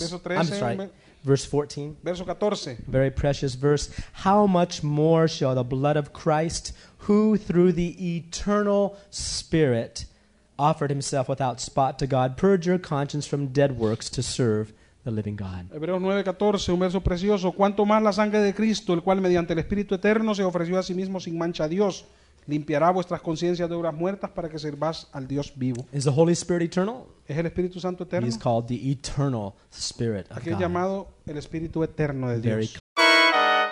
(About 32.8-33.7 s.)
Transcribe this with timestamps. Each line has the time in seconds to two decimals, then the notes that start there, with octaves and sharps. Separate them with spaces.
32.98 D#4 E4 A#4 B4 E5 C#6
33.32 G#3 D4 A#4 D#5 F#5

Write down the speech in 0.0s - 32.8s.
Verso I'm 13, sorry, ve- verse 14. verso 14. Very precious verse. How much more shall the blood of Christ, who through the eternal Spirit offered himself without spot to God, purge your conscience from dead works to serve the living God? Hebreos 9, 14, un verso precioso. Cuanto más la sangre de Cristo, el cual mediante el Espíritu Eterno se ofreció a sí mismo sin mancha a Dios, limpiará vuestras conciencias de obras muertas para que sirváis al Dios vivo. Is the Holy Spirit eternal? Es el Espíritu Santo eterno. He is called the eternal Spirit of Aquí es God. llamado el Espíritu Eterno de Very Dios.